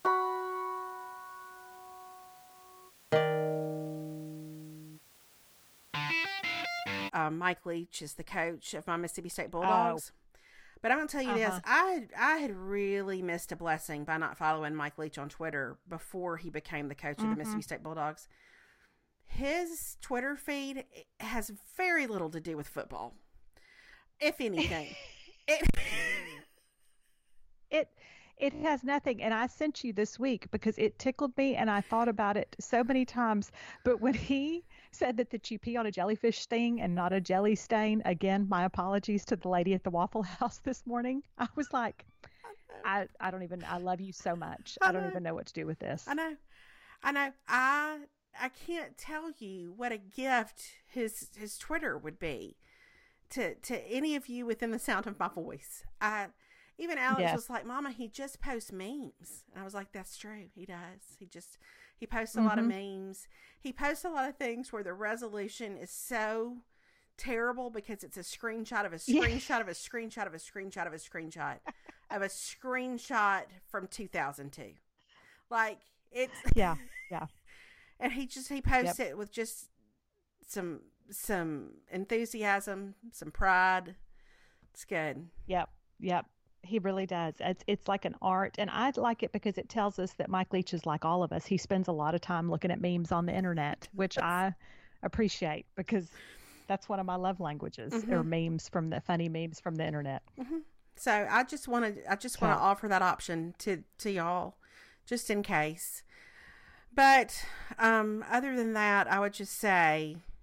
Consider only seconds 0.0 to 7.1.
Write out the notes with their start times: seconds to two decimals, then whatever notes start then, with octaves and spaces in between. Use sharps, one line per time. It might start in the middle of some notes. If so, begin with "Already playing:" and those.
0.05 F#4 B5
3.12 D#3 D5
5.95 D3
6.10 E4
6.25 G4
6.44 E4 F5
6.65 F5
6.87 G2